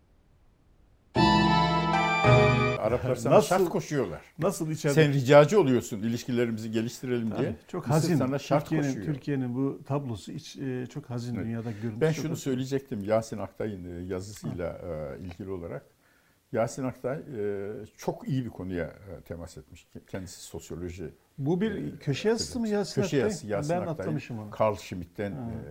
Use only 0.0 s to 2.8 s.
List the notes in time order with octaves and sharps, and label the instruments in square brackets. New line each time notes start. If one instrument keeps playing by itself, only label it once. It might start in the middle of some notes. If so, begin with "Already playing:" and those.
[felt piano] C#2 E3 [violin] A5 B5
[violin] E4 A4
[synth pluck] A4 B5 [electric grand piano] G5 [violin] D6
[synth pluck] D2 B2 [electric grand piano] B3 D#5 [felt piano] G#4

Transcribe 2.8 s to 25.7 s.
Araplar sana Nasıl- şart koşuyorlar. Nasıl içeride... Sen ricacı oluyorsun ilişkilerimizi geliştirelim diye. çok Mısır hazin. sana şart Türkiye'nin, koşuyor. Türkiye'nin bu tablosu iç, e, çok hazin Evet. dünyada görüntüsü. Ben çok şunu hazin. söyleyecektim Yasin Aktay'ın yazısıyla e, ilgili olarak. Yasin Aktay e, çok iyi bir konuya e, temas etmiş. Kendisi sosyoloji. Bu bir e, köşe yazısı mı Yasin Köşe Aktay? yazısı Yasin Ben Aktay'ın atlamışım onu. Carl Schmitt'ten Ha.